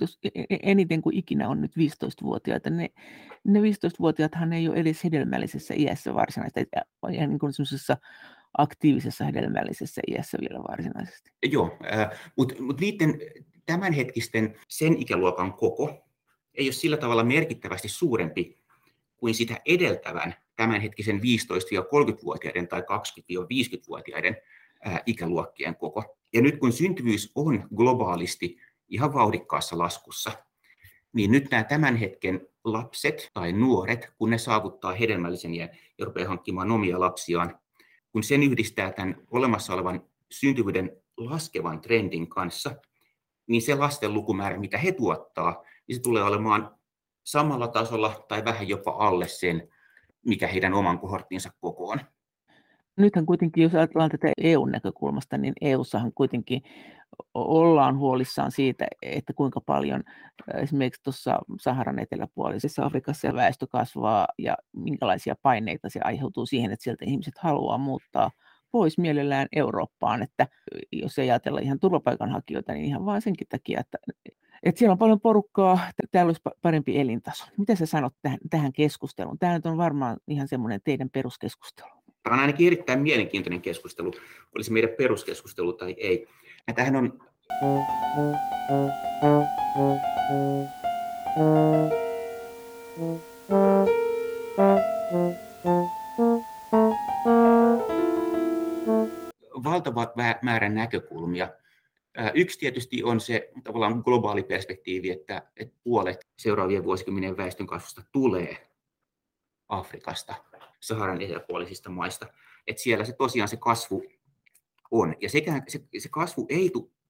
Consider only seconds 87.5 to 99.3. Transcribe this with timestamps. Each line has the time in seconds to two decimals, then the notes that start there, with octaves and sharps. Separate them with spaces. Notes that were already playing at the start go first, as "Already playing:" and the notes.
Already playing: F5 F#5
87.62 C#3 G5
87.76 A5
87.89 A5
88.02 F#5
88.15 D3 F#5
88.34 G5
88.52 F#5
88.69 C#3 F5
88.87 F5
89.04 F5
89.22 D3 F#5
89.41 G5
89.58 G#5
89.76 C#3 G5
89.89 F#5
90.03 F5
90.17 F#5
90.29 C#3
90.84 F5
91.26 G5
91.37 D#3 F#5
91.55 F5
91.73 E5
91.91 A#4
92.98 E3
93.51 G3 A4
93.63 A#4
93.69 A4
93.86 A#4
94.58 G3 E5
94.68 F5
94.76 E5
95.12 F3
95.65 F3 A5
96.19 A#3
96.73 A3 A#5
96.91 G#5
97.08 G5
97.26 A#3 F#5
97.45 E5
97.61 B4
97.79 A4
97.89 E4
97.98 F4
98.16 E4
98.33 E4
98.87 A3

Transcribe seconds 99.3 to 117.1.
valtava määrä näkökulmia. Yksi tietysti on se tavallaan globaali perspektiivi, että, että puolet seuraavien vuosikymmenien väestönkasvusta tulee Afrikasta, Saharan eteläpuolisista maista. Että siellä se tosiaan se kasvu on. Ja sekä, se, se kasvu ei tule